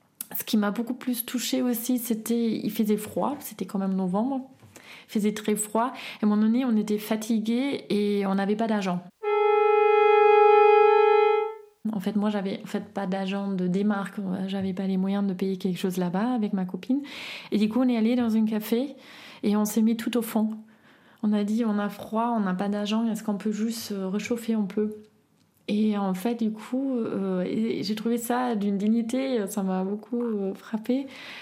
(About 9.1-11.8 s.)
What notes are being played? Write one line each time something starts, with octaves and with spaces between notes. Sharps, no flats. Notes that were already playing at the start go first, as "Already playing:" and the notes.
G#4 A4